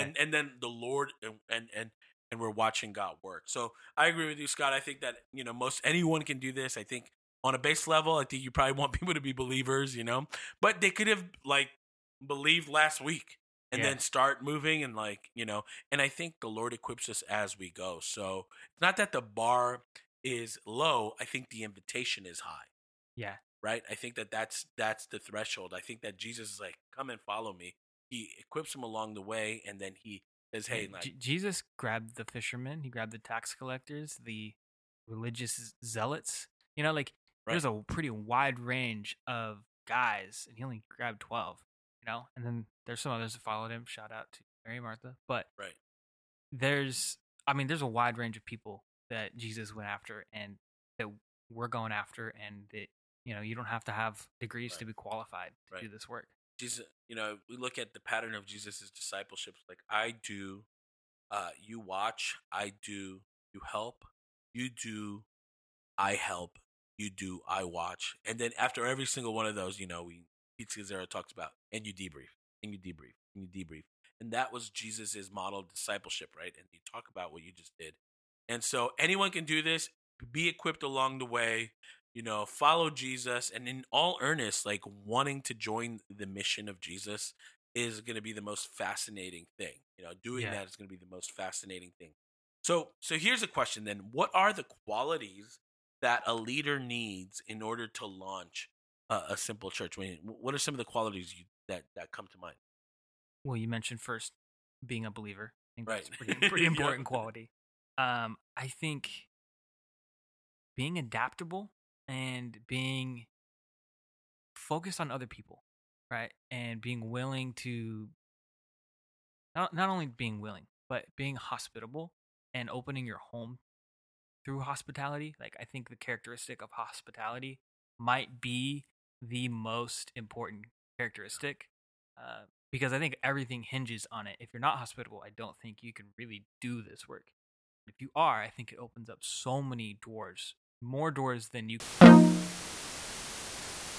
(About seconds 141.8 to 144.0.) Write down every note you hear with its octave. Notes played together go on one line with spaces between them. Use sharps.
F3 A#3 D#4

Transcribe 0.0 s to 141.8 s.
and and then the Lord and, and and and we're watching God work. So I agree with you, Scott. I think that you know most anyone can do this. I think on a base level, I think you probably want people to be believers, you know, but they could have like believed last week and Yeah. then start moving and like you know. And I think the Lord equips us as we go. So it's not that the bar is low. I think the invitation is high yeah. Right? I think that that's that's the threshold. I think that Jesus is like, "Come and follow me." He equips him along the way, and then he says, "Hey, like, Je- Jesus grabbed the fishermen, he grabbed the tax collectors, the religious zealots. You know, like there's a pretty wide range of guys, and he only grabbed 12, you know? And then there's some others that followed him. Shout out to Mary Martha. But right, there's, I mean, there's a wide range of people that Jesus went after and that we're going after, and that, you know, you don't have to have degrees to be qualified to Right. do this work. Jesus." You know, we look at the pattern of Jesus' discipleship. Like, I do, uh, you watch. I do, you help. You do, I help. You do, I watch. And then after every single one of those, you know, we Pete Scazzero talks about, and you debrief, and you debrief, and you debrief. And that was Jesus' model of discipleship, right? And you talk about what you just did. And so anyone can do this, be equipped along the way, you know, follow Jesus. And in all earnest, like wanting to join the mission of Jesus is going to be the most fascinating thing. You know, doing Yeah. that is going to be the most fascinating thing. So, so here's a question then. What are the qualities that a leader needs in order to launch a, a simple church? I mean, what are some of the qualities you, that, that come to mind? well, you mentioned first being a believer. I think that's Right. a pretty, pretty Yeah. important quality. Um, I think being adaptable and being focused on other people, right? And being willing to not, not only being willing, but being hospitable and opening your home through hospitality. Like I think the characteristic of hospitality might be the most important characteristic uh, because I think everything hinges on it. If you're not hospitable, I don't think you can really do this work. If you are, I think it opens up so many doors, more doors than you